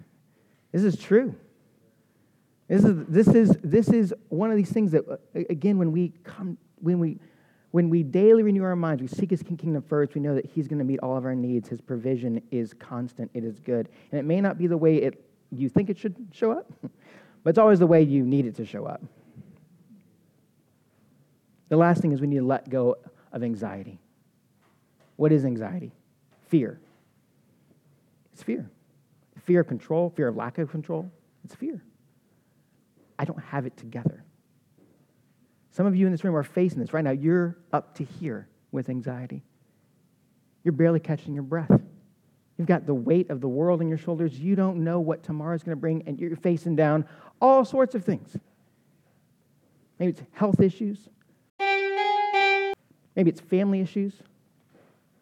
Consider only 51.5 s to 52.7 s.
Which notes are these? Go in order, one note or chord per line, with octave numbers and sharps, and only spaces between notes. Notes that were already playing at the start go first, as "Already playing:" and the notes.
G4
G#4
G4